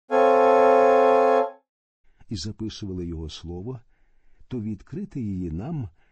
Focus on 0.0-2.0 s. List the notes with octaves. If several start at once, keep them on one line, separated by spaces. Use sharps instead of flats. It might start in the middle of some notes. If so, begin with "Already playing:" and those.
C4 A4 C#5 F5 G#5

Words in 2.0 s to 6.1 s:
і записували Його Слово, то відкрити її нам,